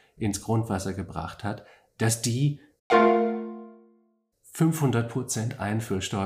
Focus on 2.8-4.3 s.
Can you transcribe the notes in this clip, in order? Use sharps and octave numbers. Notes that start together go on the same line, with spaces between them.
A3 F4 A#4 F5 F#5